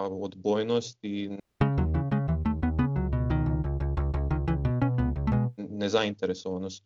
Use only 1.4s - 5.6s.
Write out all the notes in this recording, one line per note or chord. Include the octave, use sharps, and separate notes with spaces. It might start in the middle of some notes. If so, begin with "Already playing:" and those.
C#3 G#3
D#2 F#3
C#3 E3
C#3 G#3
D#2 E3
D#2 A3
D#2 B3
C#3 B3
C#2 F#3
B2
C#2 D#3
C#2
C#2
C#2
C#2
C#2
C#2 D#3
C#2 E3
B2
B2 C#4
C#2 B3
C#2
A3
B2 G#3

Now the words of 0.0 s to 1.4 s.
odbojnost i